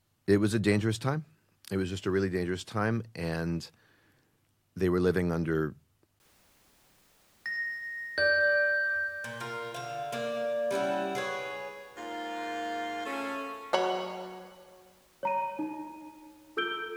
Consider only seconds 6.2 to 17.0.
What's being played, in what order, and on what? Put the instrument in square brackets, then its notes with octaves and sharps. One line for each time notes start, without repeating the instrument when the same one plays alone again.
[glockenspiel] A#6
[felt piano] D5 [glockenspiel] G6
[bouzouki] A#2
F4 A#4
D3 F5
A#3 D5
G3 C#4 E4 F#5
G#4 B4 C#5
[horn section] G#2 A#3 F4
A3 C#4
[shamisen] F#3 C#5 B5
[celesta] C#5 A#5 D#7
D#4
F4 A4 E6 G6 D7 G7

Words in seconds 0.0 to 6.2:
it was a dangerous time. It was just a really dangerous time, and they were living under